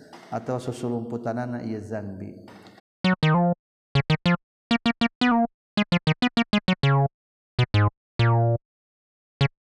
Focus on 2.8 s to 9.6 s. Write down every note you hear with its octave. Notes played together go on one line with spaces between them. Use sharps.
F#3
D#3
F3
C#3
D#3
F3
A#3
A#3
A#3
B3
A#3
G#3
F3
D#3
B3
A#3
G#3
F#3
C#3
B2
G#2
A#2
C#3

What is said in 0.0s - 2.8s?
atau susulumputan nana ieu zanbi.